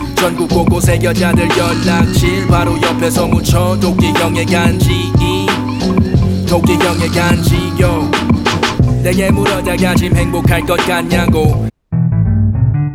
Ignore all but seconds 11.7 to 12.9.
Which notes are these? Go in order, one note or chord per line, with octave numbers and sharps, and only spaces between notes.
B2 E3
A1 A2 E3
A#1 G2 A3
E1 B1 A2 C3
D3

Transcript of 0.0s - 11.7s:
전국 곳곳에 여자들 연락질 바로 옆에서 묻혀 도끼 형의 간지. 도끼 형의 간지 yo 내게 물어다가 지금 행복할 것 같냐고.